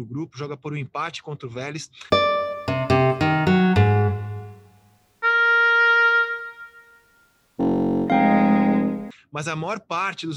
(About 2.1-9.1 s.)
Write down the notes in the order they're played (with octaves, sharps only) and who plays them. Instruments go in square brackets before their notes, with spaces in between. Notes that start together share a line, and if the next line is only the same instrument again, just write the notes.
[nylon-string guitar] D5
C3
C3
D#3
F#3
G#2
[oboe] A#4
[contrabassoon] F#1
[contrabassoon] F1 [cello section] G#3 [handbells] F5 G5 A#5